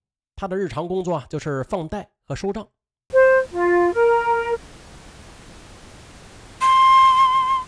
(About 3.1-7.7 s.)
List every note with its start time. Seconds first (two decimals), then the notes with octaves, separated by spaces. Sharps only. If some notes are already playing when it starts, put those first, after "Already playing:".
3.13 C5
3.51 F4
3.93 A#4
6.61 C6